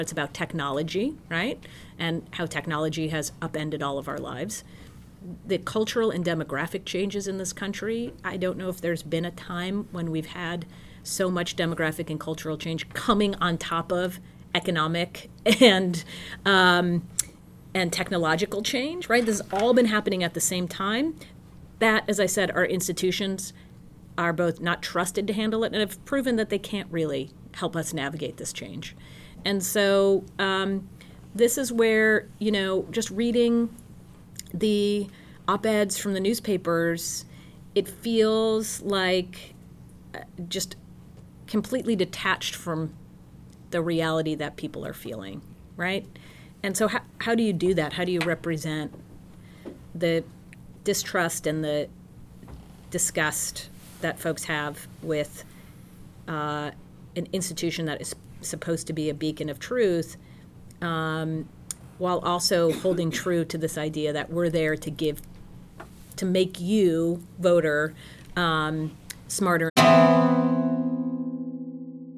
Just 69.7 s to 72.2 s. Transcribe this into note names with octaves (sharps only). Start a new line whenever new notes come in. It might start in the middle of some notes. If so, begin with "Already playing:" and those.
E3 B3 C4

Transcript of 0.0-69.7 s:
it's about technology, right? And how technology has upended all of our lives. The cultural and demographic changes in this country, I don't know if there's been a time when we've had so much demographic and cultural change coming on top of economic and um, and technological change, right? This has all been happening at the same time. That, as I said, our institutions are both not trusted to handle it and have proven that they can't really help us navigate this change. And so um, this is where, you know, just reading the op eds from the newspapers, it feels like uh, just completely detached from the reality that people are feeling, right? And so, how, how do you do that? How do you represent the distrust and the disgust that folks have with uh, an institution that is supposed to be a beacon of truth, um, while also holding true to this idea that we're there to give, to make you, voter, um, smarter